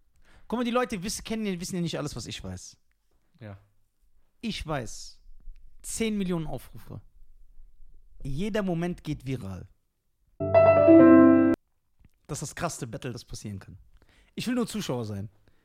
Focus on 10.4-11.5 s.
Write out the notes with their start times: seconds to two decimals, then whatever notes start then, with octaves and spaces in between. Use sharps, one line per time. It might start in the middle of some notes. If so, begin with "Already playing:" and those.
Already playing: G2 D3 G3 E5
10.54 E5
10.66 E5
10.77 D5
10.87 E4
10.99 C4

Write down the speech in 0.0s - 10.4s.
Guck mal, die Leute wissen, kennen, wissen ja nicht alles, was ich weiß. Ja. Ich weiß, 10 Millionen Aufrufe. Jeder Moment geht viral.